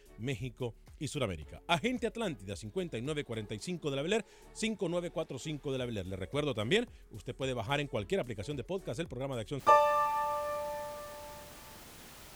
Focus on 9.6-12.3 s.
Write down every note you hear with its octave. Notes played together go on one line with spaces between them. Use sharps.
D5 A5 D6